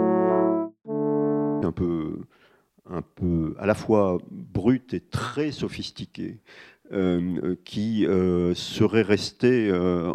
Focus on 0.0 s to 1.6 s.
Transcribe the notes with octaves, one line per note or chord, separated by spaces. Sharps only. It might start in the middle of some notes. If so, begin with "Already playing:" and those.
Already playing: A2 F#3 A3
E4
D3 A3